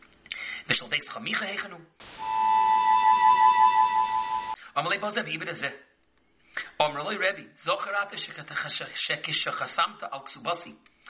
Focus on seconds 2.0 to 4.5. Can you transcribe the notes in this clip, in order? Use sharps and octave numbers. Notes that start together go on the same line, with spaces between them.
A5 B5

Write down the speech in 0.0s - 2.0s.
V'Shel Beis Chamicha Hechenu.